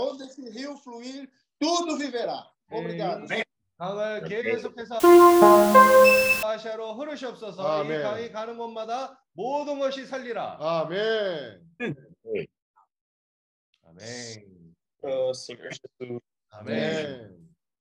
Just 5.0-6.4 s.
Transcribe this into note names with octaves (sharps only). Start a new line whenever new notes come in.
F4
G#3
C5
E7